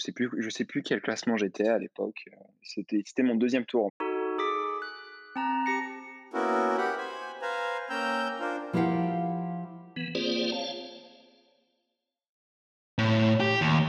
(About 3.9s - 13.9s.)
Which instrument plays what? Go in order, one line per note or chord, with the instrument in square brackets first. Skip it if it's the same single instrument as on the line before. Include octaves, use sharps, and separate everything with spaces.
[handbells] D#4 F#4 A4
G#4 D6 B6
F#6
C4 A5 A#5
G4 A#6 C#7
[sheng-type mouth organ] A#3 B3 C#4 E4 F#4 A#4
G4 F#5 B5
C5 G#5 B5
B4 C5 F5 G#5 A#5
A#3 C#4 G5 A#5 E6 G6
D4 F4 A#4 C5
[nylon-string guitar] F3 E4 G4 A#4 F5 F#5
[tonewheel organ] E3 B3
A#3 C4 F4 G#4 C5 D5
C#5 F5 A5
[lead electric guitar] A2
G4
D#2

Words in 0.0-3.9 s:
sais plus, je sais plus quel classement j'étais à l'époque. C'était, c'était mon deuxième tour en